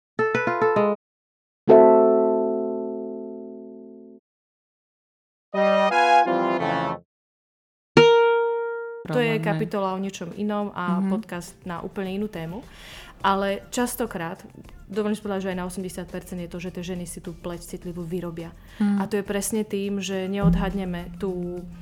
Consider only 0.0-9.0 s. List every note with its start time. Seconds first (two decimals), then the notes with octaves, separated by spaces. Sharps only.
0.19 A4
0.35 B4
0.47 F4
0.61 A4
0.76 G#3
1.68 A3 C4 F#4 A4 C5 E5
5.54 G3 D#5
5.90 B3 F4 B4 F5 G#5
6.25 E3 F3 G3 C4 E4 F4
6.59 F2 C#3 E3 A3
7.97 A#4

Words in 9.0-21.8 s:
To je kapitola o niečom inom a mm-hmm. podcast na úplne inú tému. Ale častokrát, dovolím si povedať, že aj na 80% je to, že tie ženy si tú pleť citlivú vyrobia. Mm. A to je presne tým, že neodhadneme tú,